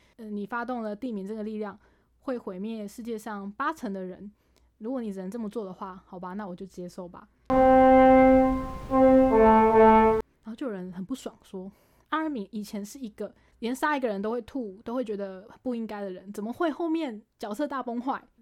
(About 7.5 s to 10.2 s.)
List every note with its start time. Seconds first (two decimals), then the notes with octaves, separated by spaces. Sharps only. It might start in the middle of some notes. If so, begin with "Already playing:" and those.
Already playing: C4
8.92 C4
9.31 A3
9.71 A3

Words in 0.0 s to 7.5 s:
嗯、你发动了地名这个力量，会毁灭世界上八成的人。如果你只能这么做的话，好吧，那我就接受吧。